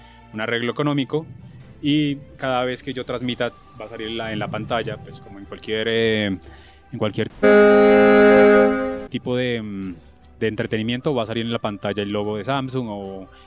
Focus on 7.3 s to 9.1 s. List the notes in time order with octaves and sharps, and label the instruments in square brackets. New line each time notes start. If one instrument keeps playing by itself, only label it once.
[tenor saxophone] G#3 [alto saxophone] C4